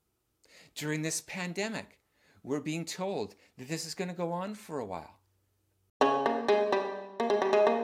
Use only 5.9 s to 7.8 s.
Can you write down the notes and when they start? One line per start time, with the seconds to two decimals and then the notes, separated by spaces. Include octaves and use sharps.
6.01 C#3 C#4
6.26 A#3
6.48 G#3
6.72 G3
7.20 A#3
7.30 G#3
7.42 G3
7.53 G#3
7.67 A#3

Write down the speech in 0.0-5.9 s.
During this pandemic, we're being told that this is going to go on for a while.